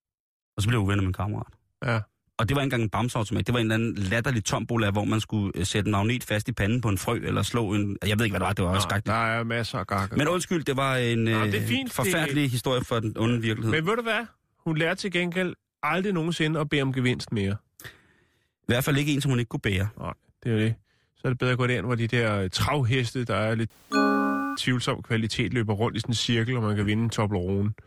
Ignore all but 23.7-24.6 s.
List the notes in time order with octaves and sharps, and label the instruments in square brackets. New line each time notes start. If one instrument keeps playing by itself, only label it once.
[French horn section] G#2 G#3 [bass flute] C#4 [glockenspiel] D6 F#6 D#7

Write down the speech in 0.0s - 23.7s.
Og så blev jeg uvenner med min kammerat. ja. Og det var ikke engang en bamseautomat, det var en eller anden latterlig tombola, hvor man skulle øh, sætte en magnet fast i panden på en frø, eller slå en... Jeg ved ikke, hvad det var, det var også skrækkeligt. der er masser af gakker. Men undskyld, det var en Nå, øh, det er fint, forfærdelig historie for den onde virkelighed. Men ved du hvad? Hun lærer til gengæld aldrig nogensinde at bede om gevinst mere. I hvert fald ikke en, som hun ikke kunne bære. Nej, det er det. Så er det bedre at gå derind, hvor de der øh, travheste, der er lidt